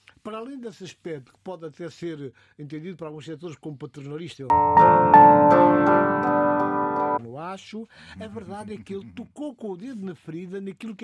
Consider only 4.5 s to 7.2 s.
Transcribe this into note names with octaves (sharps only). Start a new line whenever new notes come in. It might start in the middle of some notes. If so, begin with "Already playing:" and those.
Already playing: D3 A#5
F3 A3 D4 A#5
D3 A5
F3 A3 D4
G3
B3 D4
G3
B3 D4